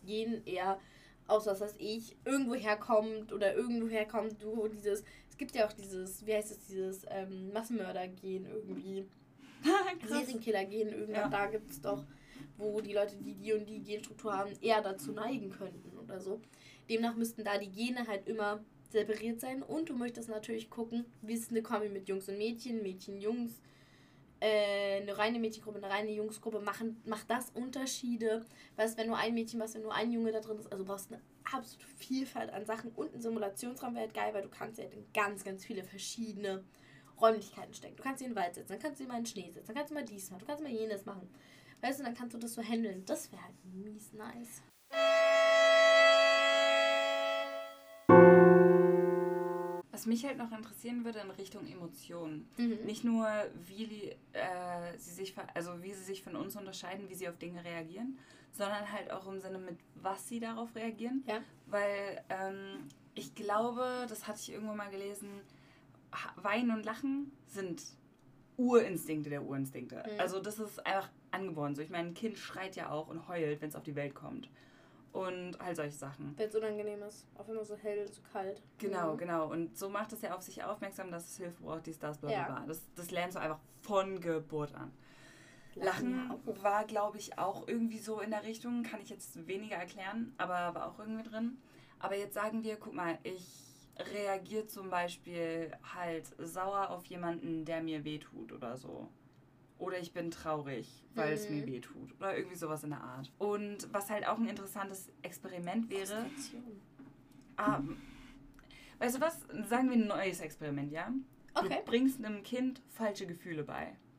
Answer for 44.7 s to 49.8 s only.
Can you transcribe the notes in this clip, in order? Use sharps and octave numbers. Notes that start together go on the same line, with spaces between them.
C#4 E5
F3 F#4 C5 A5 C#6